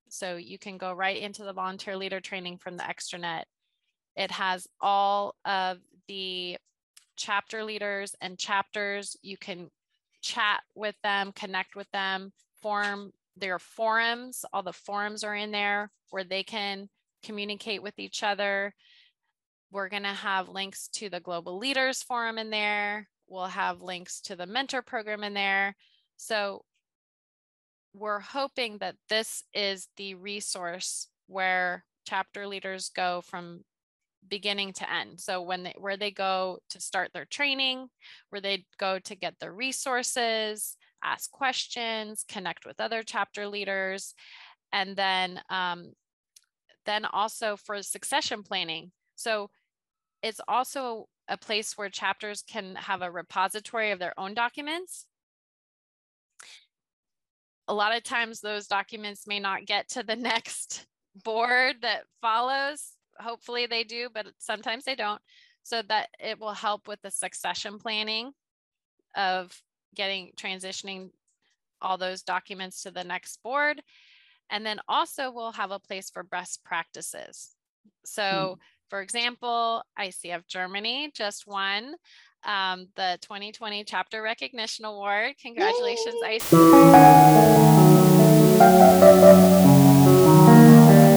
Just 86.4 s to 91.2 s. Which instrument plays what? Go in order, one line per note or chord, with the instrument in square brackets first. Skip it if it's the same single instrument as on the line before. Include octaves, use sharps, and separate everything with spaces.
[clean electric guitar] E3
C#4
[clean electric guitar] D#3 [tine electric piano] F#5 G#5
[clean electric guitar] D#3
A3
D#3
F#3
D#3
A3
F#3
[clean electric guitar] F#3 [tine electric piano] F5 G5
[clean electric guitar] F#2 [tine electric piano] E5 F#5
[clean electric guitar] F#3 [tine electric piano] D5 E5
[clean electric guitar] F#2 [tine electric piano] D5 E5
[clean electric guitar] F#2
C#3
F#2
F#3
D#3
A#3
D#2
G3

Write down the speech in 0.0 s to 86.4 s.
So you can go right into the volunteer leader training from the extranet. It has all of the chapter leaders and chapters. You can chat with them, connect with them, form their forums. All the forums are in there where they can communicate with each other. We're going to have links to the Global Leaders Forum in there. We'll have links to the mentor program in there. So we're hoping that this is the resource where chapter leaders go from beginning to end. So when they where they go to start their training, where they go to get their resources, ask questions, connect with other chapter leaders, and then um, then also for succession planning. So it's also a place where chapters can have a repository of their own documents. A lot of times those documents may not get to the next board that follows hopefully they do, but sometimes they don't. So that it will help with the succession planning of getting transitioning all those documents to the next board. And then also we'll have a place for best practices. So hmm. for example, ICF Germany just won um, the 2020 Chapter Recognition Award. Congratulations, Yay!